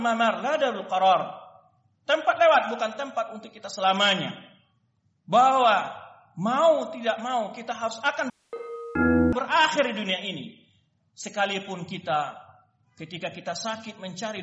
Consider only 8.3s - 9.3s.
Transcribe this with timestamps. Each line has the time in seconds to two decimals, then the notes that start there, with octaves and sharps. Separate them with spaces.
8.53 A#4
8.95 E2 D#4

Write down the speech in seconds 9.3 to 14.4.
berakhir di dunia ini. Sekalipun kita ketika kita sakit mencari